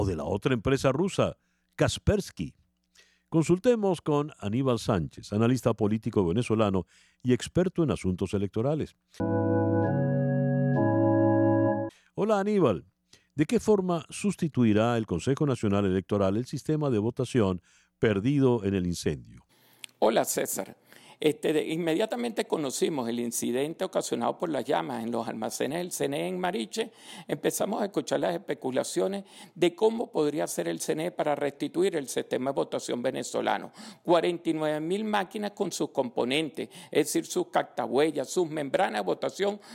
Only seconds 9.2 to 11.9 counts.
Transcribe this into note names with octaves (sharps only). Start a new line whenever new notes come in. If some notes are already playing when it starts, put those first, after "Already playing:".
Already playing: G#2 F#3 A3 C#4 E4 B4
C#3 F#3 B3 C#5
A2 G#3 C#4 E4 C#5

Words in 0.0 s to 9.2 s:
de la otra empresa rusa, Kaspersky? Consultemos con Aníbal Sánchez, analista político venezolano y experto en asuntos electorales.